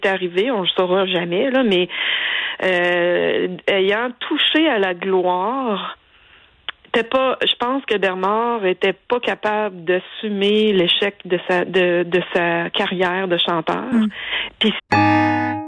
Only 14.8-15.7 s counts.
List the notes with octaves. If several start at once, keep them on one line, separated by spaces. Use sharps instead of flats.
G#2 B3 D#4 G#5 A5 D6